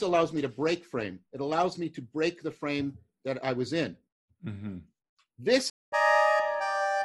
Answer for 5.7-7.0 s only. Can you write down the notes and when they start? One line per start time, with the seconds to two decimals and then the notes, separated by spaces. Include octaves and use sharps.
5.93 D5 D#5 G#5 A#5
6.60 D5 G5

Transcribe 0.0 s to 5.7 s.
allows me to break frame. It allows me to break the frame that I was in. Mm-hmm. This